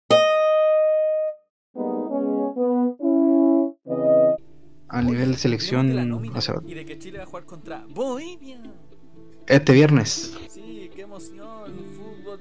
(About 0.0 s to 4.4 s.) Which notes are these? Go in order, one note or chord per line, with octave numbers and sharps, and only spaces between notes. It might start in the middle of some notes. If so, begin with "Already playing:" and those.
D#5
G3 G#3 A#3 B3 D#4
G#3 B3 C#4
B3
C#4 E4
C#3 E3 C4 B4 D#5